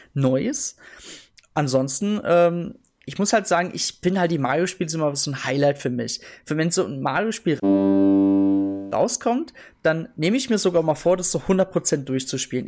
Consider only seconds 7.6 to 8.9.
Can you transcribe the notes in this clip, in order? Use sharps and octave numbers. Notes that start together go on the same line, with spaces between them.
G2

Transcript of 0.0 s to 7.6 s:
Neues. Ansonsten ähm, ich muss halt sagen, ich bin halt die Mario-Spiele immer so ein Highlight für mich. Wenn so ein Mario-Spiel